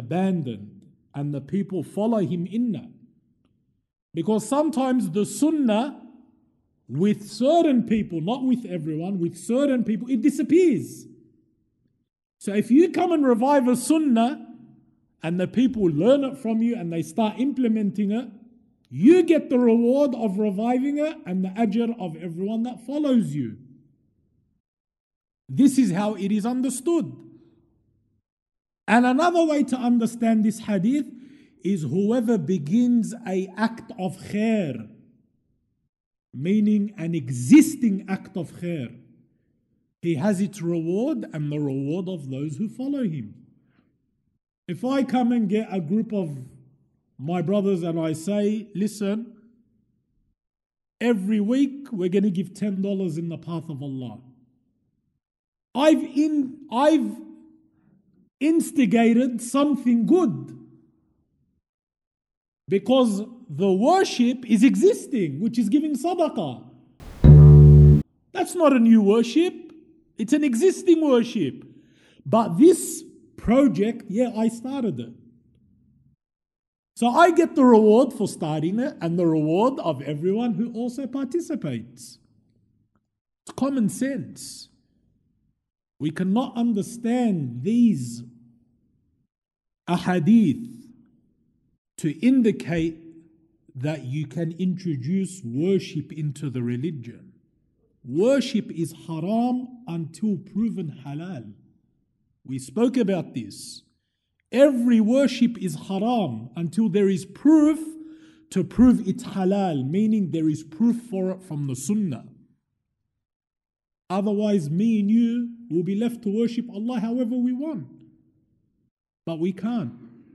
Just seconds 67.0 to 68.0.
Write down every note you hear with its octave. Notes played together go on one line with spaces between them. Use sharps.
D2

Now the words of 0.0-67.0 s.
abandoned, and the people follow him in that. Because sometimes the sunnah with certain people, not with everyone, with certain people, it disappears. So if you come and revive a sunnah and the people learn it from you and they start implementing it, you get the reward of reviving it and the ajr of everyone that follows you. This is how it is understood. And another way to understand this hadith is whoever begins a act of khair, meaning an existing act of khair, he has its reward and the reward of those who follow him. If I come and get a group of my brothers and I say, listen, every week we're going to give $10 in the path of Allah. I've in I've instigated something good. Because the worship is existing, which is giving sadaqah.